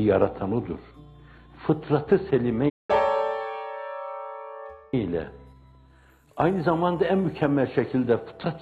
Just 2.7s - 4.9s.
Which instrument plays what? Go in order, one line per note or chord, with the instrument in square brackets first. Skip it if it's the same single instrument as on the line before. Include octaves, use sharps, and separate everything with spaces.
[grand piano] A4 C#5 D5 G5 A5 A#5